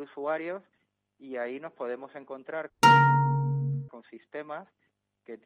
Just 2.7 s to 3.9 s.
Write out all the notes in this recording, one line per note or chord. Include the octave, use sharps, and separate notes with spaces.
C#3 A#3 A#4